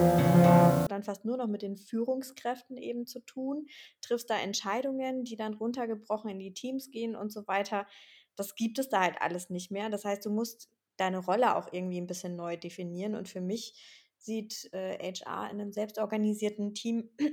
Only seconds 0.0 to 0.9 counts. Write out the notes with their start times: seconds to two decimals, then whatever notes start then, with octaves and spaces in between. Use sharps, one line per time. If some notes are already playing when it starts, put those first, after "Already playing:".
Already playing: E2 F3
0.18 C#3
0.32 F3
0.44 E2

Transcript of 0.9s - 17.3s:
dann fast nur noch mit den Führungskräften eben zu tun, triffst da Entscheidungen, die dann runtergebrochen in die Teams gehen und so weiter das gibt es da halt alles nicht mehr. Das heißt, du musst deine Rolle auch irgendwie ein bisschen neu definieren. Und für mich sieht äh, HR in einem selbstorganisierten Team,